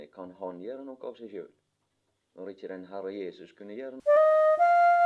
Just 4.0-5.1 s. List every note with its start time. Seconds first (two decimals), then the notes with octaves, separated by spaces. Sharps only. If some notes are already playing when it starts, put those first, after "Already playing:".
4.07 D5
4.17 D#5
4.59 F5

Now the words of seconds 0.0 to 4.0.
er, kan han gjøre noe av seg sjøl? Når ikke den Herre Jesus kunne gjøre